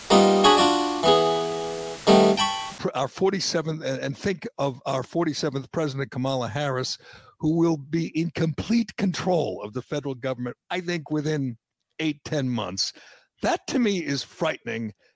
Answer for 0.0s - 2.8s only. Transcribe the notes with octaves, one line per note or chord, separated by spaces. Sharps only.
G3 A#3 B3 D#4 F4
D4 F#4 G#4 C#5 G#5 B5
D4 F4 F#4 D5
E3 B3 G#4
D#3 G3 A3 B3
G5 A5 B5 C#6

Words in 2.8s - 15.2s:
our 47th, and think of our 47th president, Kamala Harris, who will be in complete control of the federal government, I think, within eight, 10 months. That to me is frightening.